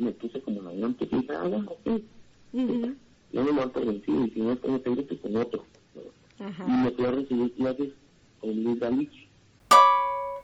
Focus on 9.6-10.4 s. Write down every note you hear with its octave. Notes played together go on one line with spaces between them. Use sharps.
C#5 B5 D6